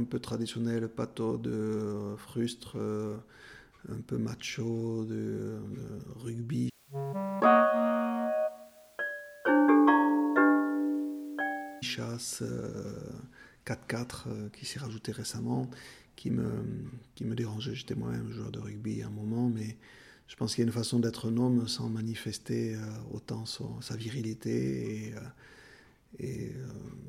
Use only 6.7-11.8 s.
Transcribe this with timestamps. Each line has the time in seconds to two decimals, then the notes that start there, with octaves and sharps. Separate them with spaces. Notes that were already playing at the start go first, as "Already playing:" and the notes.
6.91 C#3
7.14 G3
7.42 A#3 C#5 D#5 F#5
7.72 A#3
8.99 D5
9.45 D4 E4 G#4 C5 C#5
9.68 D4 G4 A4
9.87 E4 D5 F5 A#5 C#6 D6
10.36 D4 G4 B4 D#5
11.39 D5 G5